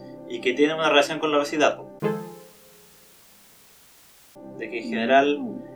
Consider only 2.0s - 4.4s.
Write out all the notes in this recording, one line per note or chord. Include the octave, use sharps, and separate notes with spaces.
D#3 F3 G#3 G#4 A4 C5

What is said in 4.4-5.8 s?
De que en general,